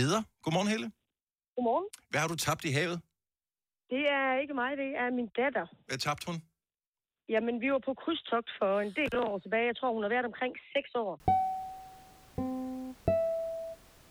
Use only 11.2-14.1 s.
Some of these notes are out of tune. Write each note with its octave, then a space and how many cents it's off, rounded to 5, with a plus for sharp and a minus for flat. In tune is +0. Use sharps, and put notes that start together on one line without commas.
F#5 +35
C4 -25
E5 -5